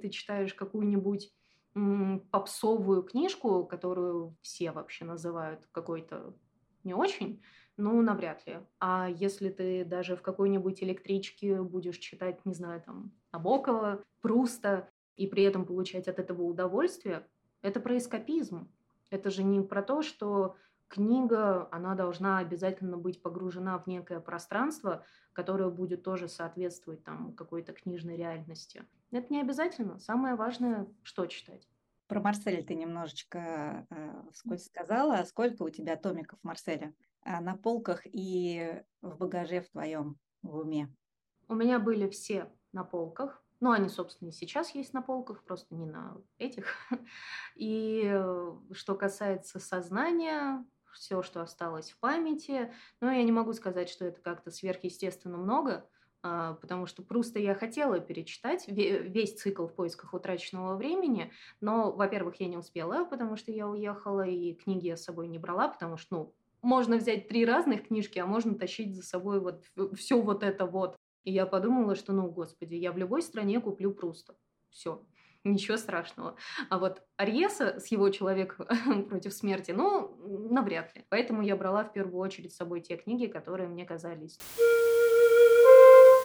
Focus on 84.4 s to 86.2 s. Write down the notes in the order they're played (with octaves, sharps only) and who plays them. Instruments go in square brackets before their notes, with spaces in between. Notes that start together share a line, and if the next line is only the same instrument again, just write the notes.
[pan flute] A#4
[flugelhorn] C5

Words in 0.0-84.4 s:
ты читаешь какую-нибудь попсовую книжку, которую все вообще называют какой-то не очень, ну, навряд ли. А если ты даже в какой-нибудь электричке будешь читать, не знаю, там, Набокова, Пруста, и при этом получать от этого удовольствие, это про эскапизм. Это же не про то, что книга, она должна обязательно быть погружена в некое пространство, которое будет тоже соответствовать там какой-то книжной реальности. Это не обязательно. Самое важное, что читать. Про Марселя ты немножечко э, вскользь сказала. Сколько у тебя томиков Марселя э, на полках и в багаже в твоем в уме? У меня были все на полках. Ну, они, собственно, и сейчас есть на полках, просто не на этих. И э, что касается сознания, все, что осталось в памяти, но я не могу сказать, что это как-то сверхъестественно много, а, потому что просто я хотела перечитать весь цикл в поисках утраченного времени, но, во-первых, я не успела, потому что я уехала, и книги я с собой не брала, потому что, ну, можно взять три разных книжки, а можно тащить за собой вот все вот это вот. И я подумала, что, ну, господи, я в любой стране куплю просто. Все ничего страшного. А вот Арьеса с его «Человек против смерти», ну, навряд ли. Поэтому я брала в первую очередь с собой те книги, которые мне казались,